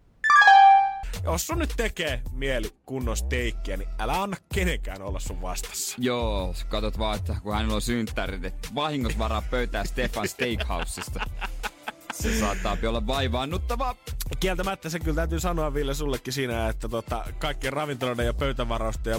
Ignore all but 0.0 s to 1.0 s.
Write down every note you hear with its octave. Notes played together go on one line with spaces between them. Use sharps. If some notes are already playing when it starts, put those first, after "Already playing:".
A6
D6
G#6
G#5
G5